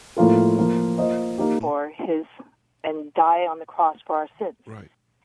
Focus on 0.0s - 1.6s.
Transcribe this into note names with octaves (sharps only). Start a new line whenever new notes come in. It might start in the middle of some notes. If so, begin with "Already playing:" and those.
A2 F3 A#3 F4 A4
F3 A#3 F4
A#3 F4 C5 D#5
A#3 D#4 G4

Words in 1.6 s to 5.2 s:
for His and die on the cross for our sins, Right.